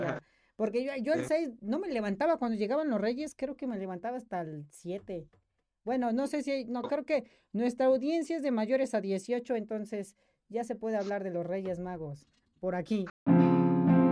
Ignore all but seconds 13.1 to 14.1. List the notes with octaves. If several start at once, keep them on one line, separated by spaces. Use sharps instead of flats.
C#3 F3 C4
C#3 F3 C4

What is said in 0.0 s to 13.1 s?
ya. Porque yo, yo el 6 no me levantaba cuando llegaban los Reyes, creo que me levantaba hasta el 7. Bueno, no sé si hay, no, creo que nuestra audiencia es de mayores a 18, entonces ya se puede hablar de los Reyes Magos por aquí.